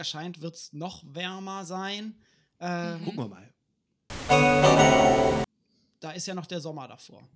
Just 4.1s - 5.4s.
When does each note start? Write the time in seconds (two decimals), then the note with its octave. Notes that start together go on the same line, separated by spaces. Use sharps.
4.30 D3 B3 C#5 F#5 D#6
4.62 F#3 B3 C#4 D#4 G4 D5
4.77 D2 A2 C3 F#5 A#5 B5